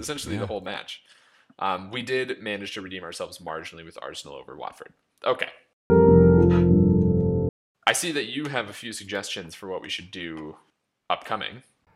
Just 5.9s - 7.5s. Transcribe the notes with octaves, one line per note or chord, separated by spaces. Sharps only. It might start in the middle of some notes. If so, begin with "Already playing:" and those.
Already playing: F2 E3 G3 G4 A4 A#4
F1
F3
G2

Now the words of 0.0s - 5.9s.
essentially Yeah. the whole match. Um, we did manage to redeem ourselves marginally with Arsenal over Watford. Okay.